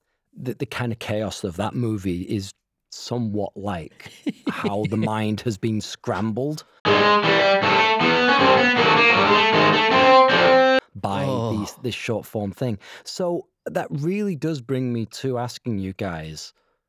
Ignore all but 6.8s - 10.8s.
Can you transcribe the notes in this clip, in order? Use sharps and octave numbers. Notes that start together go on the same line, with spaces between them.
G2 G#3
E3 G3
G2 A3
E3 B3
C#4
G2 C4
B3
D#3 F#3 A#3
A3
A#3
F#3
G2 G3
G#3
A3
D#3 F#3 G#3
A3
F#2 C4
D3 F3 C4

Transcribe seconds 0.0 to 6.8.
the, the kind of chaos of that movie is somewhat like how the mind has been scrambled